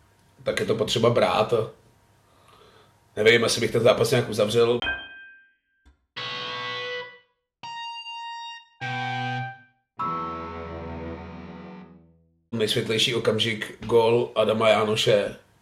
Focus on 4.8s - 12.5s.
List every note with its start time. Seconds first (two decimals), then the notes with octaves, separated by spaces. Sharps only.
4.82 G6 D#7 G7
6.17 B4 C#5
7.64 A#5
8.82 B2 G5
9.99 E2 F#3 G#4 B5 C#6 E6